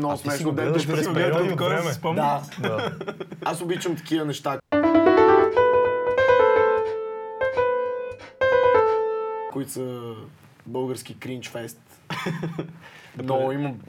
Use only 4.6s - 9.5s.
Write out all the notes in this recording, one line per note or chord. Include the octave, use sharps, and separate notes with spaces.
D4
E4
E4
F#4
A4
G4
A4
B4
B4
B4
B4
C5
B4
A4
A4
C5
B4
C5
B4
B4
A4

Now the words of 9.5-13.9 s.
които са български кринч фест. Но има,